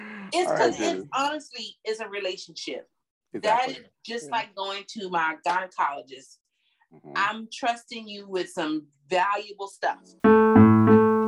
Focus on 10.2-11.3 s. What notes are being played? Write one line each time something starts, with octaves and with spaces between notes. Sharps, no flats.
A3
A2
A3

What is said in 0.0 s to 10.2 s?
It's because right, it's honestly is a relationship. Exactly. That is just Yeah. like going to my gynecologist. Mhm. I'm trusting you with some valuable stuff.